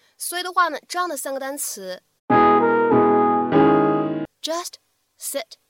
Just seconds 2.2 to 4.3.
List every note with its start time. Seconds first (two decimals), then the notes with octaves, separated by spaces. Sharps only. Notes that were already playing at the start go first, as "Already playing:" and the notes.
2.30 B2 G#3 B3 E4 G#4
2.61 A#4
2.91 B2 G#3 B3 E4 G#4
3.52 D#3 G#3 C#4 E4 G#4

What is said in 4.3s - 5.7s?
just sit